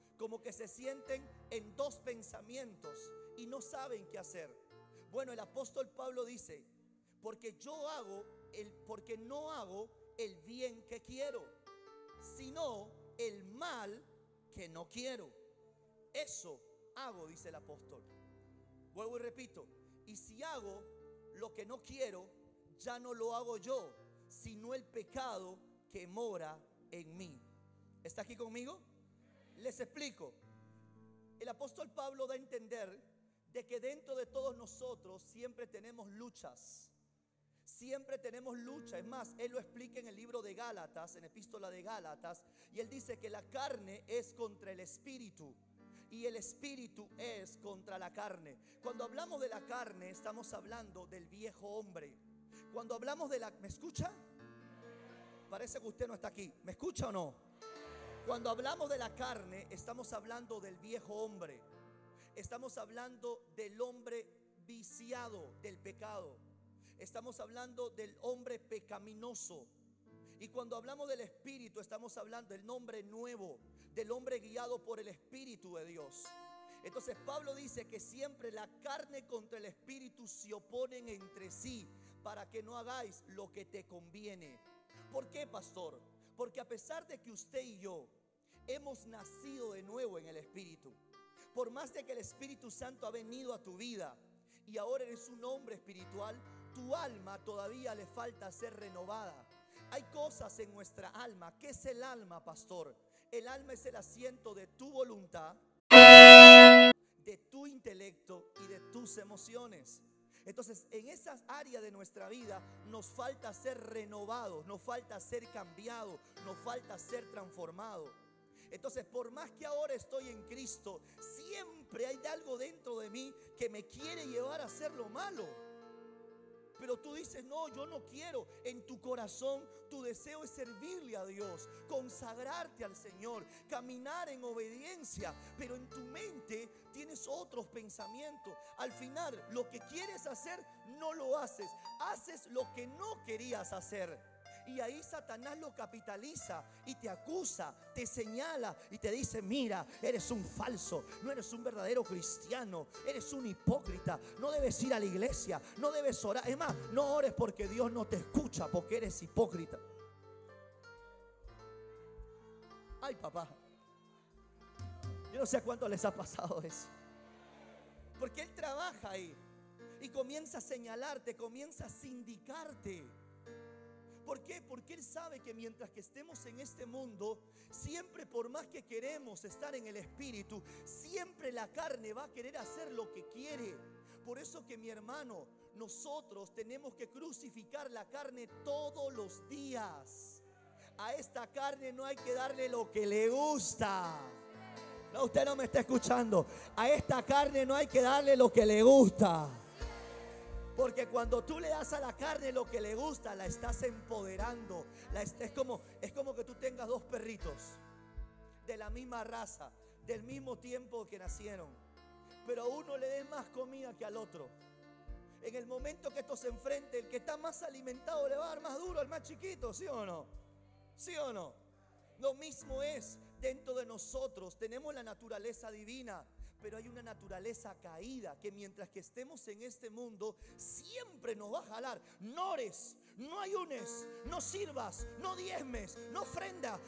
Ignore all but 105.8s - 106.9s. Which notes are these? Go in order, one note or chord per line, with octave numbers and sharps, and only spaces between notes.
B3 E5